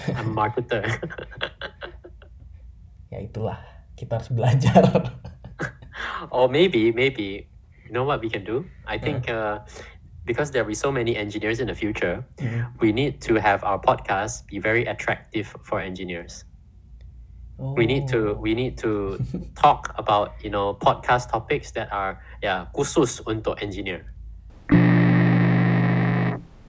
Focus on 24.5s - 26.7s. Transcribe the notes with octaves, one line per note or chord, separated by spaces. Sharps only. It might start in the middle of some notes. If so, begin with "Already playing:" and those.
B2 F3 D4